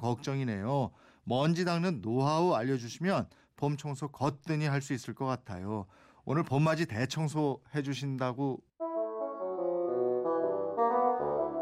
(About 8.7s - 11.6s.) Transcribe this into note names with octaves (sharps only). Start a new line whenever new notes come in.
E4
A3
C#4
F#3
F3
B2
E3
G2
A#3
B3
D2
E4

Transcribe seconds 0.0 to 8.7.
걱정이네요. 먼지 닦는 노하우 알려주시면 봄 청소 거뜬히 할수 있을 것 같아요. 오늘 봄맞이 대청소 해주신다고